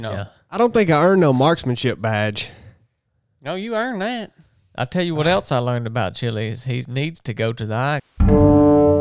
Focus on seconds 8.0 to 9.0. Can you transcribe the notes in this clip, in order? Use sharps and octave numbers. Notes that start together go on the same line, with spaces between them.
G2
F#2 D3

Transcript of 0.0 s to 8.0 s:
know. Yeah. I don't think I earned no marksmanship badge. No, you earned that. I tell you what else I learned about Chili is he needs to go to the eye